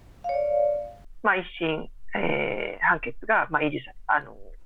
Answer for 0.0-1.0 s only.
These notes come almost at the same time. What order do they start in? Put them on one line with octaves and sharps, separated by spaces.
F5 C#5 D5